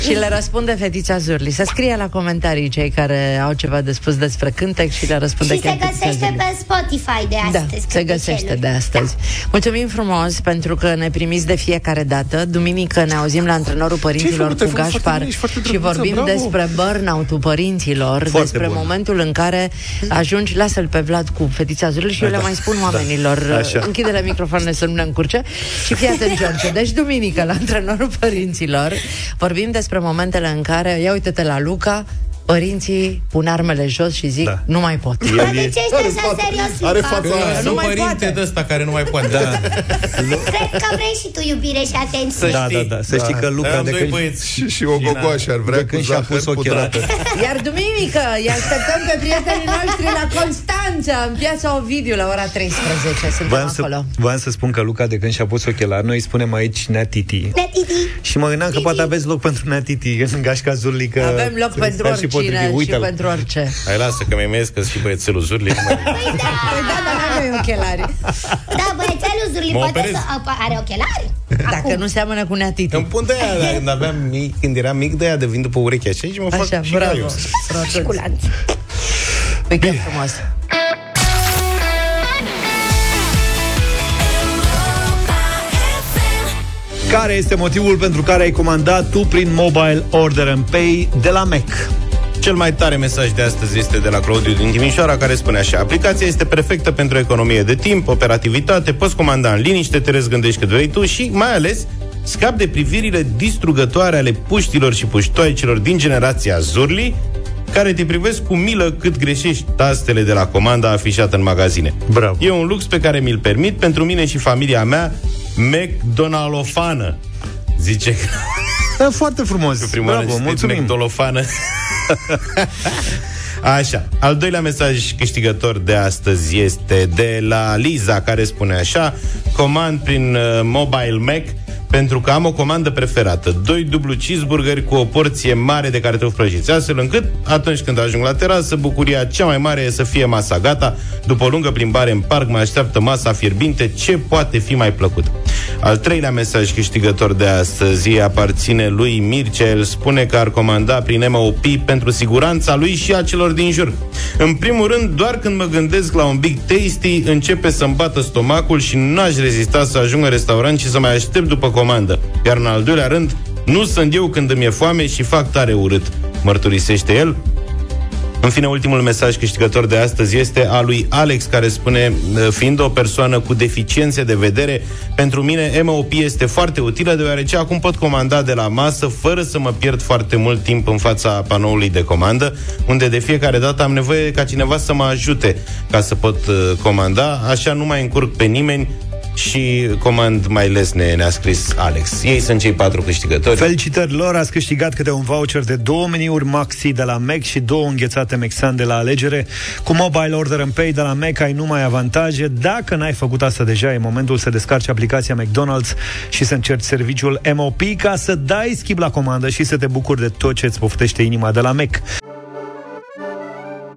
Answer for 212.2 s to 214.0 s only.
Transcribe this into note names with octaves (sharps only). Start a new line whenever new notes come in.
C#3 G3 D4 A4
A4
C#5
B4
A4
B4
C#5
C#3 G3 D4 D5
E5
F#5
G5